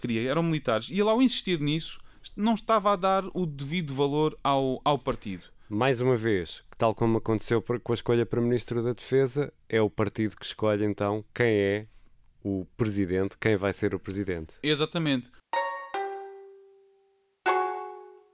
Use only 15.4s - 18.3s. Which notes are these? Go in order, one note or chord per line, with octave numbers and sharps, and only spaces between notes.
C#5 A#5
G4
F#4 G#4 A5 C#6